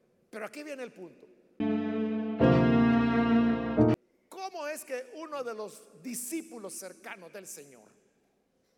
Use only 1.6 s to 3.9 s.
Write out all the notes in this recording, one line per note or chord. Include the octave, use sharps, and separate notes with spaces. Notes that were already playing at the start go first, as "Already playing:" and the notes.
Already playing: G2 D3 A3
D2 C3 F3 A#3 C4
A#2 A3 D#4